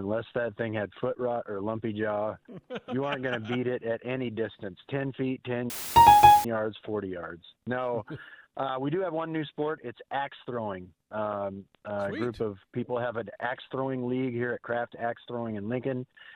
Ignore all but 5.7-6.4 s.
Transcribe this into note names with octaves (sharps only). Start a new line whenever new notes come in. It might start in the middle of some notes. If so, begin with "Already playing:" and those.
A#5
G#5
G#5